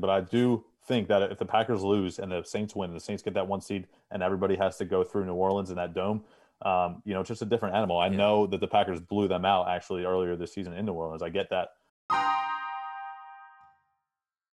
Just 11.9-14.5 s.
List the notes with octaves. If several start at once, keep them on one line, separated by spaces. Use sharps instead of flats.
G5 A#5 C6 D#6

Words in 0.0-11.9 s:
But I do think that if the Packers lose and the Saints win, the Saints get that one seed, and everybody has to go through New Orleans in that dome. Um, you know, it's just a different animal. I Yeah. know that the Packers blew them out actually earlier this season in New Orleans. I get that,